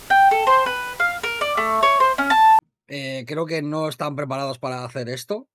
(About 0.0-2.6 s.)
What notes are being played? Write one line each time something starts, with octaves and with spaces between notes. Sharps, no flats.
G5
A4
C5
B4
F5
A#4
D5
A3
C#5
C5
C#4
A5